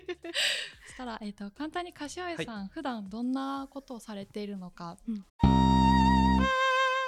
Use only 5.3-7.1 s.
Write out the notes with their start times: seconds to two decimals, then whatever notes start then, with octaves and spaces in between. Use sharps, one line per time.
5.43 C2 A#5
6.41 C5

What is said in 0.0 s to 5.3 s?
そしたら、えー、と簡単に柏井さん、普段どんなことをされているのかうん。